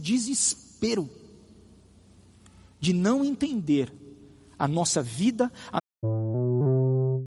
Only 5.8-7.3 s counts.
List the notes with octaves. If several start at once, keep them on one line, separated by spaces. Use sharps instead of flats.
A2
B2
D3
C3